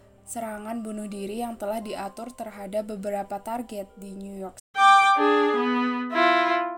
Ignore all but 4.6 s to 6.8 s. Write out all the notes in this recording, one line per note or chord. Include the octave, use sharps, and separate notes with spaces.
G5 D6
D4 G#4
B3
E4 F4